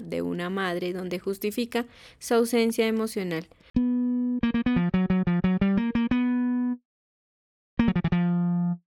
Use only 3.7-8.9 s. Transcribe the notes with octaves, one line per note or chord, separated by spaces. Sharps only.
B3
A#3
A#3
B3
F3
F#3
F#3
F3
F#3
G3
A#3
A#3
B3
A#3
F#3
F3
E3
F3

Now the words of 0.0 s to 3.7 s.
de una madre donde justifica su ausencia emocional,